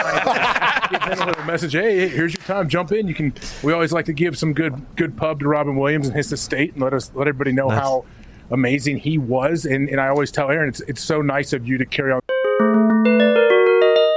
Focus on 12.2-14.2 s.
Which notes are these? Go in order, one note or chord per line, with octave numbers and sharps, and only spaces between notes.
C5
G#4
A3
A3
A3
B4
D5
A#4
F#4
A#4
D#5
D#5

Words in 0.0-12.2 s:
Give him a message. Hey, here's your time. Jump in. You can. We always like to give some good good pub to Robin Williams and his estate, and let us let everybody know Nice. how amazing he was. And, and I always tell Aaron, it's it's so nice of you to carry on